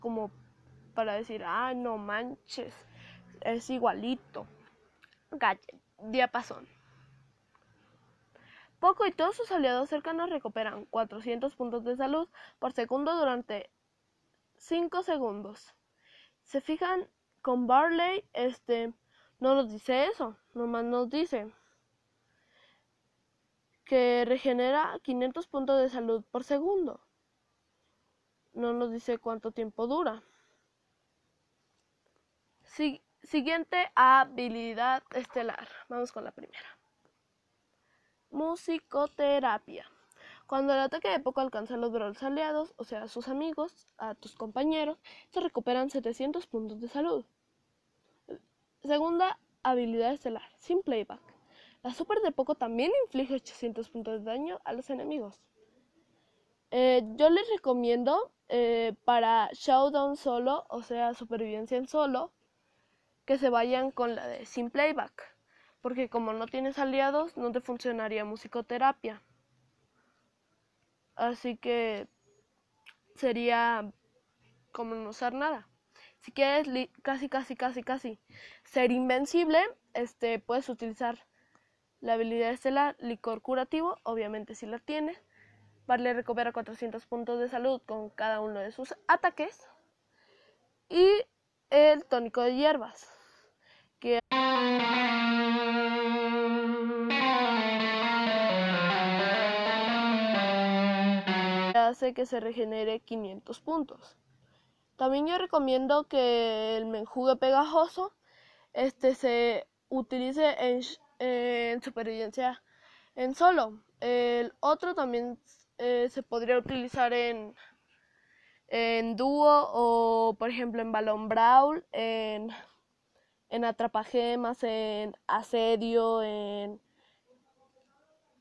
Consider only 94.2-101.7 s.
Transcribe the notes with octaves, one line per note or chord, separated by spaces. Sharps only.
C4
B3
A#3
B3
A#3
C#4
C4
B3
A#3
A3
A3
A#3
A3
F#3
F3
G3
F#3
G3
A3
G#3
A3
A#3
A3
G3
F#3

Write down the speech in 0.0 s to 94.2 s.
como para decir, ah, no manches, es igualito. Gadget, diapasón. Poco y todos sus aliados cercanos recuperan 400 puntos de salud por segundo durante 5 segundos. Se fijan con Barley, este no nos dice eso, nomás nos dice que regenera 500 puntos de salud por segundo. No nos dice cuánto tiempo dura. Siguiente habilidad estelar. Vamos con la primera. Musicoterapia. Cuando el ataque de poco alcanza a los brawlers aliados, o sea, a sus amigos, a tus compañeros, se recuperan 700 puntos de salud. Segunda habilidad estelar, sin playback. La super de poco también inflige 800 puntos de daño a los enemigos. Eh, yo les recomiendo eh, para Showdown solo, o sea, supervivencia en solo, que se vayan con la de sin playback, porque como no tienes aliados no te funcionaría musicoterapia. Así que sería como no usar nada. Si quieres casi casi casi casi ser invencible, este puedes utilizar la habilidad estelar licor curativo, obviamente si la tienes. Vale recupera 400 puntos de salud con cada uno de sus ataques. Y el tónico de hierbas, que